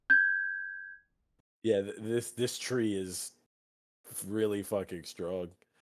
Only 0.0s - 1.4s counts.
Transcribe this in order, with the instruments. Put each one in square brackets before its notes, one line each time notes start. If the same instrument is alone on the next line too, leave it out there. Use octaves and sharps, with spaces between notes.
[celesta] G6 G#6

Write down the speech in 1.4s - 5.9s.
Yeah, this this tree is really fucking strong.